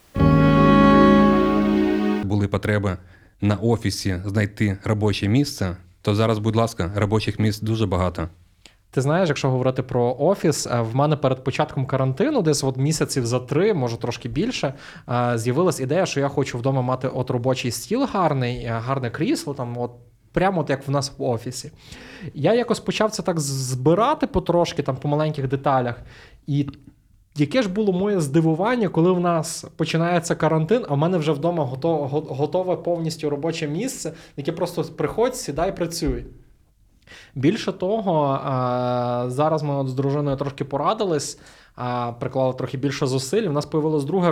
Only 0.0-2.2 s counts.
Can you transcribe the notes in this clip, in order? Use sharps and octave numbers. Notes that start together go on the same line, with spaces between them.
G1 D#2 G#3 C#4 D#4 F#4